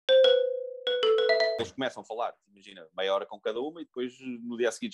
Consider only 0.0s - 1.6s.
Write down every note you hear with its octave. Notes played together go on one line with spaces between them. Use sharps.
C5
B4
B4
A4
B4
E5
E5